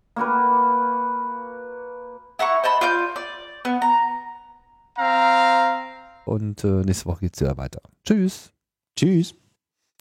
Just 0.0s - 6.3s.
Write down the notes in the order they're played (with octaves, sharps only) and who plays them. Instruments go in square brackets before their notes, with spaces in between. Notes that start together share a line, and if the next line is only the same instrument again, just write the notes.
[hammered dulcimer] A#3 F#4 A#4 B4
[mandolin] E4 F#5 A#5 C#6
C5 D#5 A5 B5
F4 D5 G6
D5
B3
A#5
[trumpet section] C4 F5 A#5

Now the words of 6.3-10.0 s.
Und äh, nächste Woche geht es wieder weiter. Tschüss. Tschüss.